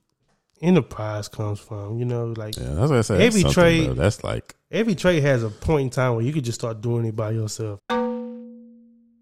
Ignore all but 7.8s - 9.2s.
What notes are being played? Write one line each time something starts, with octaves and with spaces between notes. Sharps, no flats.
A#3 B4 A#5 D6